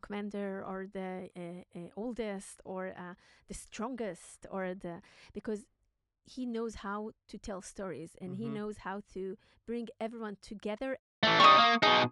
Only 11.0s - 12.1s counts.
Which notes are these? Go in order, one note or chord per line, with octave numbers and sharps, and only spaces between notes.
E3 A3
G3 D#4 C#6 D#6
A#3
B2 D#4 G#4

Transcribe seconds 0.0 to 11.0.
commander or the uh, uh, oldest or uh, the strongest or the because he knows how to tell stories and he Mhm. knows how to bring everyone together